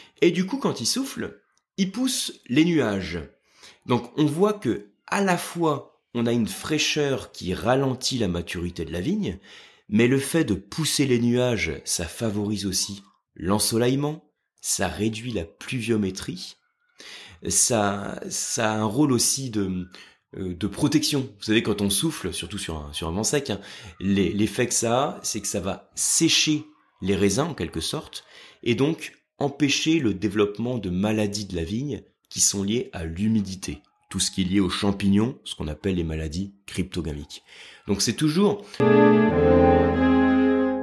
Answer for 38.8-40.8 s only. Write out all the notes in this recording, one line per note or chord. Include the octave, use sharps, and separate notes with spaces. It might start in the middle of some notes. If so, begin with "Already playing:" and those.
Already playing: B2 A3 D4 G#4
E2 D3 G#3 C4
G#3 C4 G#4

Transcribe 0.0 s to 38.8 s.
Et du coup, quand il souffle, il pousse les nuages. Donc on voit que à la fois on a une fraîcheur qui ralentit la maturité de la vigne, mais le fait de pousser les nuages, ça favorise aussi l'ensoleillement, ça réduit la pluviométrie, ça, a un rôle aussi de, euh, de protection. Vous savez, quand on souffle, surtout sur un, sur vent sec, hein, l'effet que ça a, c'est que ça va sécher les raisins en quelque sorte, et donc empêcher le développement de maladies de la vigne qui sont liées à l'humidité tout ce qui est lié aux champignons, ce qu'on appelle les maladies cryptogamiques. Donc c'est toujours